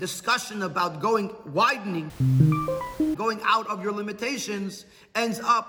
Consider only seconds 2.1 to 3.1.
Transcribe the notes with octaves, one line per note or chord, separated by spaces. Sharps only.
C3
D#3
D6
C5
B5
D#4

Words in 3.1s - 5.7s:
going out of your limitations ends up